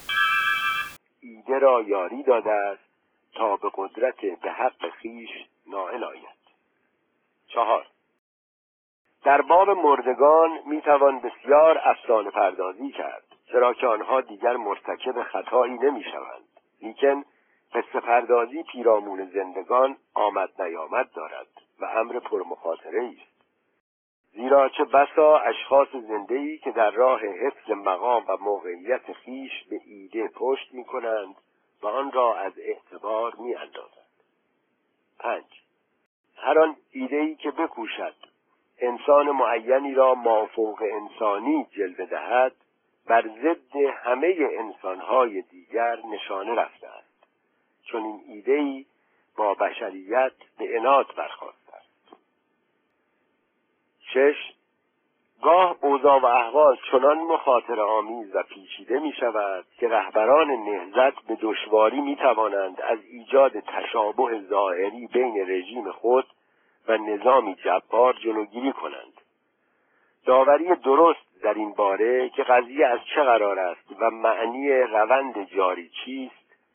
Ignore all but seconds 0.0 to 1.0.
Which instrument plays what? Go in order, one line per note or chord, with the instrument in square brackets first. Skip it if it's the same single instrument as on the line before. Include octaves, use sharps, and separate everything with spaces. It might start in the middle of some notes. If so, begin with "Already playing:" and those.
[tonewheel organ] D6 E6 G6 G#6